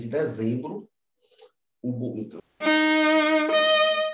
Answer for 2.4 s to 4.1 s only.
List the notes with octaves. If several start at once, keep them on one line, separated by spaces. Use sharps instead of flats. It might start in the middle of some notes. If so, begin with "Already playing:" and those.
D#4
D#5